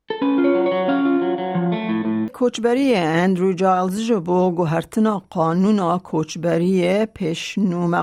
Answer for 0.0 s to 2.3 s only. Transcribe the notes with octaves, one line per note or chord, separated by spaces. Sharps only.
A4
C#4 B4
F4
C#5
F#3
C#5
F#3
C#4 F5
F4
F#3
F#3
F3
A3
A2
A2